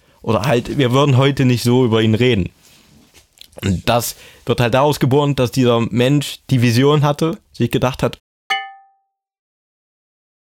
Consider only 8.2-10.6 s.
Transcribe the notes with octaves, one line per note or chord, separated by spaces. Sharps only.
G5 D#6 A6 C7 C#7 F#7